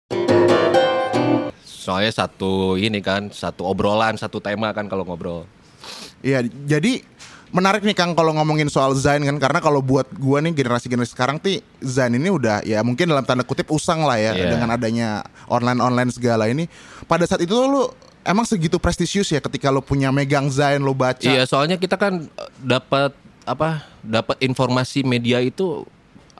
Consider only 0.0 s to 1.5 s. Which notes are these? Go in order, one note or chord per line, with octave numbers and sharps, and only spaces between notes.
F2 G3
F2 G#2 D#3 F#4
D#3 E3 G#3 E4 F4 D5
C5 F#5 G5
B2 E3 D4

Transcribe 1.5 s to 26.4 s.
soalnya satu ini kan, satu obrolan, satu tema kan kalau ngobrol. Iya, jadi menarik nih Kang kalau ngomongin soal Zain kan karena kalau buat gua nih generasi-generasi sekarang ti Zain ini udah ya mungkin dalam tanda kutip usang lah ya Iya. dengan adanya online-online segala ini. Pada saat itu lu emang segitu prestisius ya ketika lu punya megang Zain lu baca. Iya, soalnya kita kan eh, dapat apa? Dapat informasi media itu